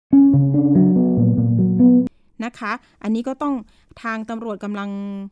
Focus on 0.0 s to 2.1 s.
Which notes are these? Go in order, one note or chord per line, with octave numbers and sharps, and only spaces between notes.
C#4
C#3
D4
F#3
B3
A#2
A#2
F#3
B3